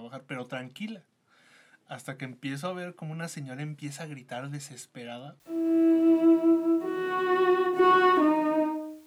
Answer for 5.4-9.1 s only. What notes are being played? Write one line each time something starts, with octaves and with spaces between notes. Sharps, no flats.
E4
F#4
F#4
D#4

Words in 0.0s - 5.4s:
bajar, pero tranquila hasta que empiezo a ver como una señora empieza a gritar desesperada